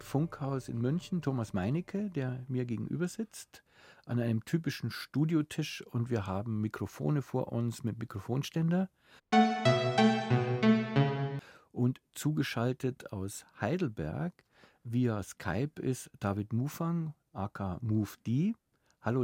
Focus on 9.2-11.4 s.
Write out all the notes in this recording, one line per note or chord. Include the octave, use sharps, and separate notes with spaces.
A3 F#5
B2 E5
A3 G5
B2
A3
C#3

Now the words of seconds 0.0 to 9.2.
Funkhaus in München Thomas Meinecke, der mir gegenüber sitzt, an einem typischen Studiotisch und wir haben Mikrofone vor uns mit Mikrofonständer